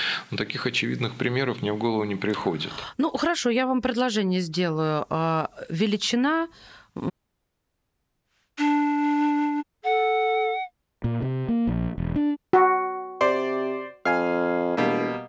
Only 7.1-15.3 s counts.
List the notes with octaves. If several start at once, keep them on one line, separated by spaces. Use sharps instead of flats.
D4
A4 F#5
A#2
C3
A#3
A#1
E1
D4
F#4
C3 C5 D5
F2 F5 G#5
E1 B2 G3 A#3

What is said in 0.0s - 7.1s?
ну, таких очевидных примеров мне в голову не приходит. Ну, хорошо, я вам предложение сделаю. А, величина